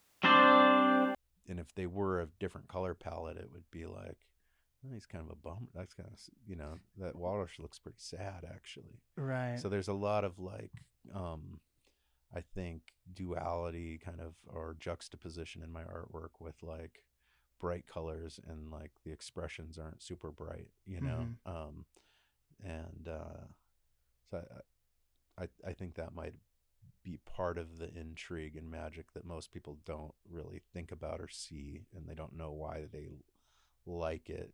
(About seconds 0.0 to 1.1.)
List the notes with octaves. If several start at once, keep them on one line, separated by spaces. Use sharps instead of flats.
G3 C4 D4 C5 D5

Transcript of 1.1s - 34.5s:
and if they were a different color palette it would be like oh, he's kind of a bummer that's kind of you know that walrus looks pretty sad actually. Right. so there's a lot of like um i think duality kind of or juxtaposition in my artwork with like bright colors and like the expressions aren't super bright you know? Um and uh so I, I i think that might be part of the intrigue and magic that most people don't really think about or see and they don't know why they like it.